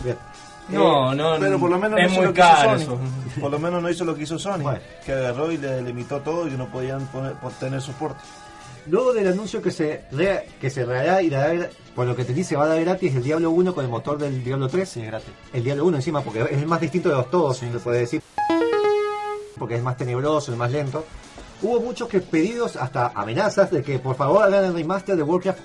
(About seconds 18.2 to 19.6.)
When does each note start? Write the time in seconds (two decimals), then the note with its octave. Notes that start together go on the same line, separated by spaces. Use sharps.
18.38 G#5
18.50 E4
18.61 A#4
18.73 G#4
18.84 G#4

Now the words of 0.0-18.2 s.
Bien. No, no, Pero por lo menos es no muy lo caro eso. Por lo menos no hizo lo que hizo Sony. Bueno. Que agarró y le limitó todo y no podían poner, tener soporte. Luego del anuncio que se rea- que se rehará y dará, por lo que te dice, va a dar gratis el Diablo 1 con el motor del Diablo 3. Sí, es gratis. El Diablo 1 encima, porque es el más distinto de los todos, se puede decir,